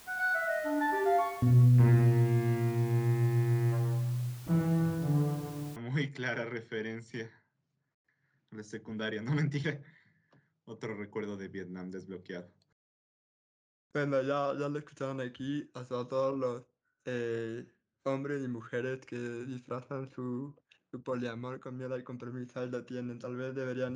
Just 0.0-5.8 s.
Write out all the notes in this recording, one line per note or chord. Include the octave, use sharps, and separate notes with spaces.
F#5
F#5
E5
D#5
D4
A5
G4
F5
C#6
B2
A#2
E3
D3